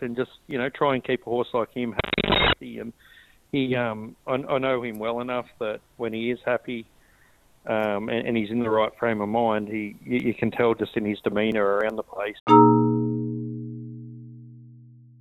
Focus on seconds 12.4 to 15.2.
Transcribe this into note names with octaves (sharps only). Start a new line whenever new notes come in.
B2 A#3 D#4 G#4 A#5 E6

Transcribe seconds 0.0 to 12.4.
And just you know try and keep a horse like him happy. And he, um, I, I know him well enough that when he is happy. Um, and, and he's in the right frame of mind. He, you, you can tell just in his demeanour around the place.